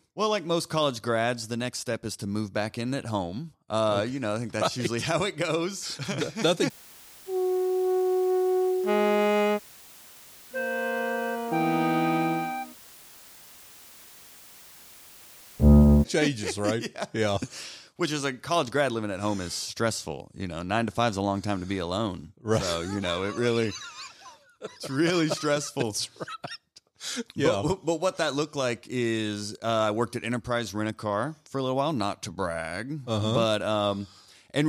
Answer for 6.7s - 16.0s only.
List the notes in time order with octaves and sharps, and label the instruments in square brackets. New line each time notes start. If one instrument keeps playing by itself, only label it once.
[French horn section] F#4
[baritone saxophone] G#3
[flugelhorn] A#3 [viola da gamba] B4 [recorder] C5
[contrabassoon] E3 [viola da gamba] B3 D#4 [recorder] G5
[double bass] D2